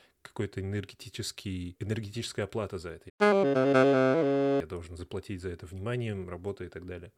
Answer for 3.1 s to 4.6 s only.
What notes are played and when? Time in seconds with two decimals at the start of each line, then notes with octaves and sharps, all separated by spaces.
3.21 G#3
3.32 G3
3.43 C#3
3.55 C3
3.64 C#3
3.74 C3
3.83 C#3
3.93 C3
4.14 E3
4.23 C#3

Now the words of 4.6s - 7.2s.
Я должен заплатить за это вниманием, работой и так далее.